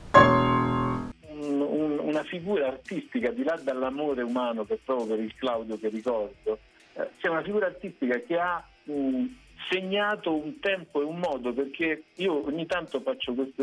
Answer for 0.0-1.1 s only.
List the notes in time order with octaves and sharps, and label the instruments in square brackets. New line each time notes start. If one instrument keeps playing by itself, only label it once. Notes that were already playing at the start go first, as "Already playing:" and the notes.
[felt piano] E1 C#5 C6 G#6